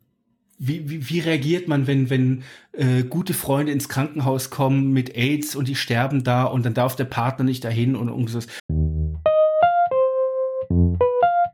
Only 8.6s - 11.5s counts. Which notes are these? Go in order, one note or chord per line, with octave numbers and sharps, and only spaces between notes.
D#2
D#5
F5
C5
F2
B4
F5